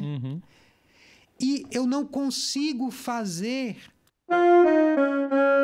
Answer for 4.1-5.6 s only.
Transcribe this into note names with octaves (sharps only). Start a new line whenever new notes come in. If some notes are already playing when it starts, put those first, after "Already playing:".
F4
D#4
C#4
C#4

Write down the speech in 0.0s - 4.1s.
Uhum. E eu não consigo fazer